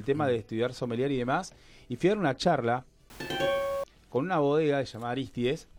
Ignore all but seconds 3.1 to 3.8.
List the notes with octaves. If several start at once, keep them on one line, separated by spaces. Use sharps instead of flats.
A5
G5
C#5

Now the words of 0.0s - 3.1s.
tema de estudiar sommelier y demás, y fui a dar una charla